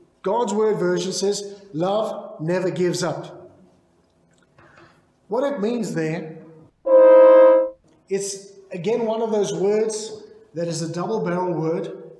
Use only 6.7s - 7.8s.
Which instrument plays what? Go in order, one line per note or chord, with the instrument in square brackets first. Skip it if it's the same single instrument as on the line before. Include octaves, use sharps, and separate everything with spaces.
[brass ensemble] D#4 E4 C5